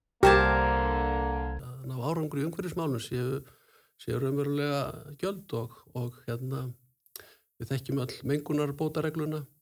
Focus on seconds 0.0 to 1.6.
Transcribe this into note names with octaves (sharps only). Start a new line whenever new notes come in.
C2 D3 A#3 G4 A#4 C5 A5 G#6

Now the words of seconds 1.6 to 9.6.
árangri umhverfismálun séu, séu raunverulega gjöld og, og hérna við þekkjum all mengunar bótaregluna